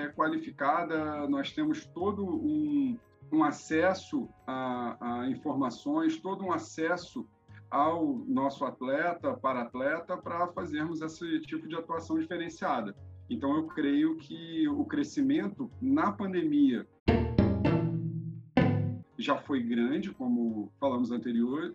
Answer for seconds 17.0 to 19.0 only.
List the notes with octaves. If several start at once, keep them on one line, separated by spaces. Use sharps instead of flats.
D#2 A#2 A3 A#3
F2 A2 G3 G#3
A#2 D#3 E3 D4
G#2 D3 F3 B3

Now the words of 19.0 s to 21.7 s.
já foi grande, como falamos anterior,